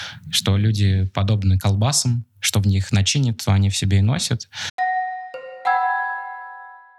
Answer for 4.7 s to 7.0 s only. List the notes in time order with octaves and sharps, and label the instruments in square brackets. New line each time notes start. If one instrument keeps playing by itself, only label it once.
[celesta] F#5 A#6
C5
F#5 G5 B5 E6 G#6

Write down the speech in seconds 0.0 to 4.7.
что люди подобны колбасам, что в них начинит, то они в себе и носят.